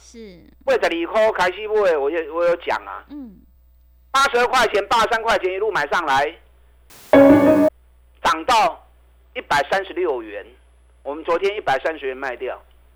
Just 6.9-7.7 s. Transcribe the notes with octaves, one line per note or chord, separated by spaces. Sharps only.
C#4 C#5
D4 D5
D#4 D#5